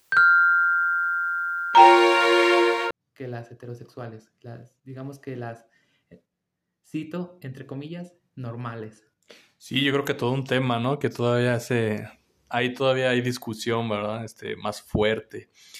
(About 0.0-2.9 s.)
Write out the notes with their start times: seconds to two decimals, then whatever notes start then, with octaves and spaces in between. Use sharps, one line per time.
0.12 F6 G6
1.75 F4 A#4 C#5 G5 A#5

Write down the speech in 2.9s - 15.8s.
que las heterosexuales. Las, digamos que las, eh, cito, entre comillas, normales. Sí, yo creo que todo un tema, ¿no? Que todavía se... Ahí todavía hay discusión, ¿verdad? Este, más fuerte.